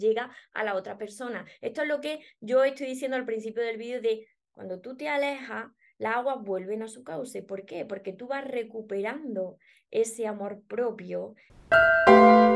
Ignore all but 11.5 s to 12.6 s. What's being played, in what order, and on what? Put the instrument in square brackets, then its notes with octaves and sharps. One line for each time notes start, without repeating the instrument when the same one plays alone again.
[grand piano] E5 F6 [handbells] G6
[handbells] A3 B4 C6 [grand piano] G4 F5
[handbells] B4